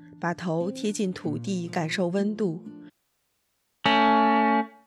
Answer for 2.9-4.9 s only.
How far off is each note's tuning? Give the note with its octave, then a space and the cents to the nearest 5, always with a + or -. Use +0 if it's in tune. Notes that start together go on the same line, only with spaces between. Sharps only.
A3 +25 C#4 +20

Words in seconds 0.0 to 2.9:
把头贴近土地，感受温度。